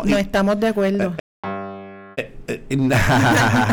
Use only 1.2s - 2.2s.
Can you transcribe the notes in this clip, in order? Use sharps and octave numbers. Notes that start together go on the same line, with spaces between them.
G2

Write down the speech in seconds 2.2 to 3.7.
Eh, eh, eh,